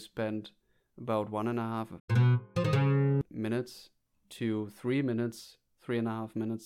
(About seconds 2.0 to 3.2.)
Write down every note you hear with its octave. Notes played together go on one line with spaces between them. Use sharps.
A#2
B2
F3
D#3
C#3